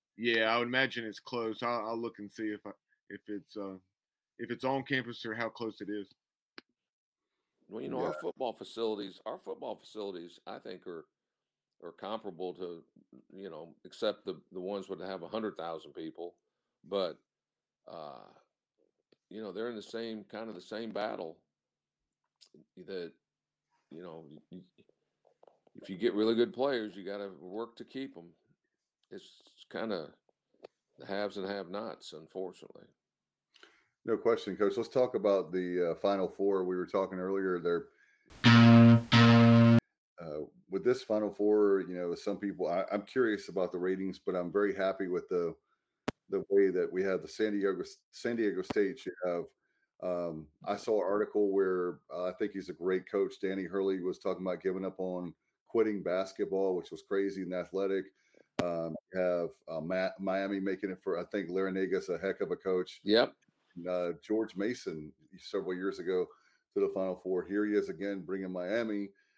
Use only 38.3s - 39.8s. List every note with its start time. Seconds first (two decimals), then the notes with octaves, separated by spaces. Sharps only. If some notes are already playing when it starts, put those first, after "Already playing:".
38.46 A#2
39.13 A#2